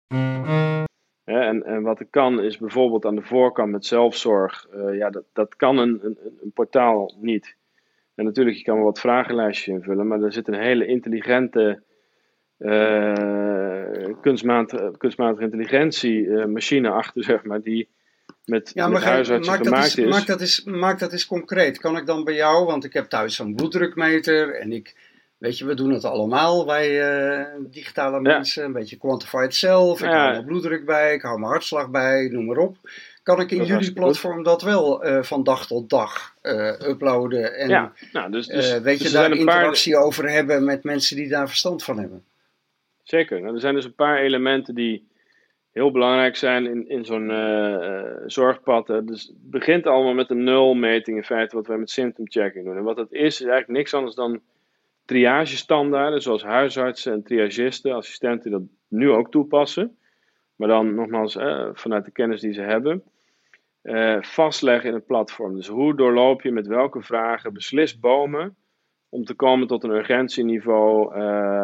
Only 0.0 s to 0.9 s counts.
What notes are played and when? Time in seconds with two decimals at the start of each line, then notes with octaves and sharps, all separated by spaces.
0.11 C3
0.46 D#3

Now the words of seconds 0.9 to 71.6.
en, en, wat er kan is bijvoorbeeld aan de voorkant met zelfzorg. Uh, ja, dat, dat kan een, een, een, portaal niet. En natuurlijk, je kan wel wat vragenlijstjes invullen, maar er zit een hele intelligente uh, kunstmatige, kunstmatige intelligentie uh, machine achter, zeg maar, die met, ja, met huisartsen maak gemaakt dat is. Maak dat, maak dat eens concreet. Kan ik dan bij jou, want ik heb thuis zo'n bloeddrukmeter en ik, weet je, we doen het allemaal bij uh, digitale mensen. Een beetje quantified self, ik ja. hou mijn bloeddruk bij, ik hou mijn hartslag bij, noem maar op. Kan ik in jullie platform dat wel uh, van dag tot dag uh, uploaden en ja, nou, dus, dus, weet dus je, daar interactie paar... over hebben met mensen die daar verstand van hebben? Zeker. Nou, er zijn dus een paar elementen die heel belangrijk zijn in, in zo'n zorgpad. Dus het begint allemaal met een nulmeting in feite, wat wij met symptom checking doen. En wat dat is, is eigenlijk niks anders dan triagestandaarden, zoals huisartsen en triagisten, assistenten dat nu ook toepassen. Maar dan nogmaals uh, vanuit de kennis die ze hebben. vastleggen in het platform. Dus hoe doorloop je met welke vragen beslist bomen om te komen tot een urgentieniveau